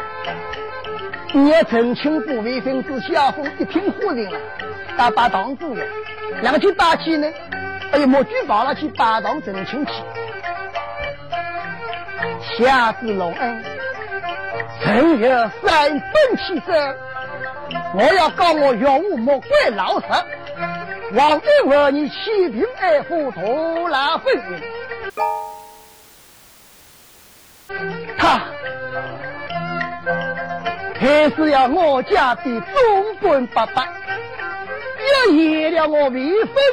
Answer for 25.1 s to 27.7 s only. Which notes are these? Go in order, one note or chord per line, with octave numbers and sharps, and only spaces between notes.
A4 D#5 G#5 A#5